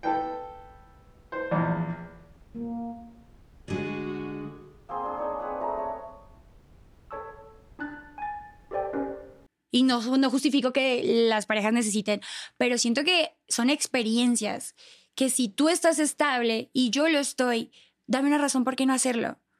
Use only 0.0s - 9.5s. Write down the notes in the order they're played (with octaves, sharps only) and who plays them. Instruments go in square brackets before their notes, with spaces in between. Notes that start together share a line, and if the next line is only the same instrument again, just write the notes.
[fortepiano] A4 B4 G5
C5
A#1 E2
[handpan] A#3
[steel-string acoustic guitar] D3 G#3 [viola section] F#4
[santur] A#3 C4 G#4 C6
D4 G#4
D4 D#4 C#5
C4 B4 F#5
A3 G#4 A#5
A3 C#5
[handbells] A4 C#5 A5 C#6 E6
D4 A5 F#6 A6
G#5 A6
G4 A4 C5 D5 G5
C#4 G4 A#4 C5 D5